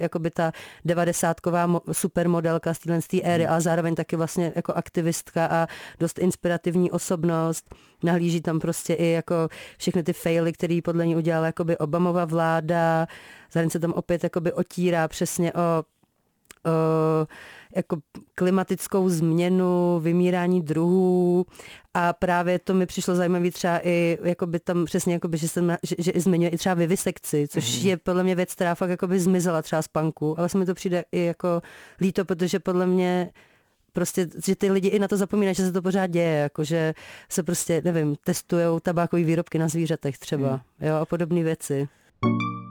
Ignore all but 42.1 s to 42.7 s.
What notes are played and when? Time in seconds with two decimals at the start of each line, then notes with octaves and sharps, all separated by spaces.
42.23 A#2 F#3 A#3 D4 C#6
42.40 D6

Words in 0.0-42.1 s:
jakoby ta devadesátková supermodelka z téhle éry, hmm. ale zároveň taky vlastně jako aktivistka a dost inspirativní osobnost. Nahlíží tam prostě i jako všechny ty faily, které podle ní udělala jakoby Obamova vláda. Zároveň se tam opět jakoby otírá přesně o jako klimatickou změnu, vymírání druhů a právě to mi přišlo zajímavé třeba i jakoby tam přesně, jakoby, že, jsem, že, že i zmiňuje i třeba vivisekci, což mm. je podle mě věc, která fakt jakoby zmizela třeba z panku, ale se mi to přijde i jako líto, protože podle mě prostě, že ty lidi i na to zapomínají, že se to pořád děje, jako že se prostě, nevím, testují tabákové výrobky na zvířatech třeba, mm. jo, a podobné věci.